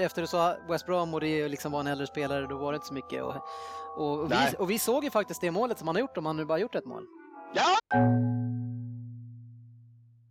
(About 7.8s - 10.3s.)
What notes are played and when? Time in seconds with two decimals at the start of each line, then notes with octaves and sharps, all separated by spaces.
7.91 A#2 B3 C#5 F#5 G#5 G6